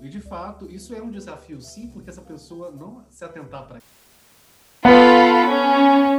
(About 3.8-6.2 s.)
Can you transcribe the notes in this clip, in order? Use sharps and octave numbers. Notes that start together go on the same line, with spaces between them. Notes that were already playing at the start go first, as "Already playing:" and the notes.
B3 F4 A4 B4 B5
C#4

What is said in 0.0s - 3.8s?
E de fato, isso é um desafio sim, porque essa pessoa não se atentar para